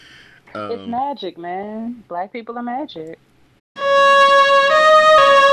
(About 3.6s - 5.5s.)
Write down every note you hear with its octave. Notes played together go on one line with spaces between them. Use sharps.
C#5
D#5
C#5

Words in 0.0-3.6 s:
it's Um, magic, man. Black people are magic.